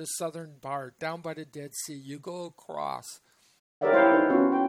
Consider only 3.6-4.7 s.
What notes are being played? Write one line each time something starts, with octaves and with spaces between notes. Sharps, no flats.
G4 A#4 C#5 D5 E5 F#5
E4 C5 C#5 F5 G5
D#4 B4
B3 C#4 F4 F#4
G5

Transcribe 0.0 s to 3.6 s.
southern part, down by the Dead Sea, you go across